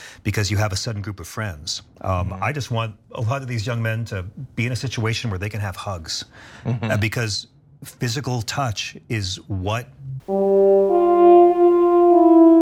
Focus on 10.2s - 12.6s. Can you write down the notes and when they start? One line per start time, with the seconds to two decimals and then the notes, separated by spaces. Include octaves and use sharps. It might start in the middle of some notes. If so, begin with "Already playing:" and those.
10.29 G3
10.90 F4
11.51 F4
12.12 E4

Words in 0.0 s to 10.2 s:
because you have a sudden group of friends. Um, I just want a lot of these young men to be in a situation where they can have hugs Uh, because physical touch is what